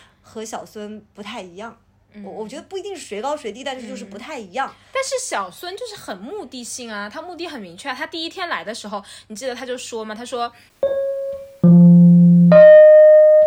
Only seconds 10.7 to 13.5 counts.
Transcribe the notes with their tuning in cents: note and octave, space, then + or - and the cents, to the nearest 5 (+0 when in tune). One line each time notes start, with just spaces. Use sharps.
C#5 -20
F3 -10
D#5 -25